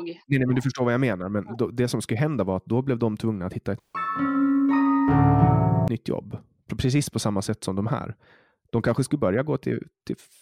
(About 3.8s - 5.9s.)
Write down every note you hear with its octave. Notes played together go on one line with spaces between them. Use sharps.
C#6 E6 A6 C#7
C4 C#4
C#5 A#5 B5 D#6
D2 A2
C3 E3 F#3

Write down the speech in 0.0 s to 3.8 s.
Nej, nej men du förstår vad jag menar. Men då, det som skulle hända var att då blev de tvungna att hitta ett